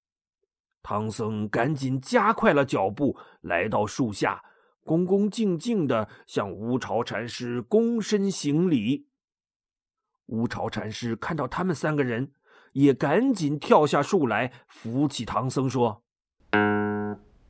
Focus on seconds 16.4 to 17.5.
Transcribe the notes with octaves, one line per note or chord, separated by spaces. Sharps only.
G#2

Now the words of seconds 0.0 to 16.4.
唐僧赶紧加快了脚步，来到树下。恭恭敬敬的向乌巢禅师躬身行礼。乌巢禅师看到他们三个人，也赶紧跳下树来，扶起唐僧说